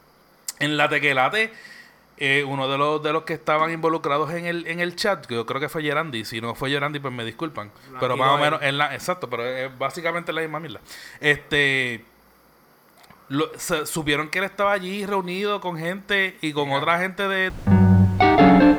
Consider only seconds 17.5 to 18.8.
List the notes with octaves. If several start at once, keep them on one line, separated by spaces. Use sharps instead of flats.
G2 F#3
D#4 G4 F#5
F#3 C#4 D4 G#4 A4 F5
D4 C5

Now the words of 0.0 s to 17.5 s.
En la Tequelate, eh, uno de los, de los que estaban involucrados en el, en el chat, que yo creo que fue Gerandi, si no fue Gerandi, pues me disculpan. La pero más o menos, en la, exacto, pero es básicamente la misma mierda. Este. lo- se- supieron que él estaba allí reunido con gente y con otra gente de-